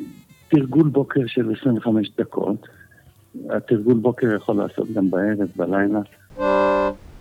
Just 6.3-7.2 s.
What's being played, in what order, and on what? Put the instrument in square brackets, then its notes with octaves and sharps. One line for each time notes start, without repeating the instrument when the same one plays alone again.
[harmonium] G3 D4 C5